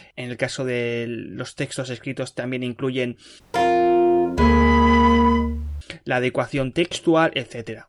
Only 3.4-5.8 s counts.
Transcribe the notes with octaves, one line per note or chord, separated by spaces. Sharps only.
F2 F4 A#4
D2 G#3 A#3 B5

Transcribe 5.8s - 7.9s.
la adecuación textual, etc.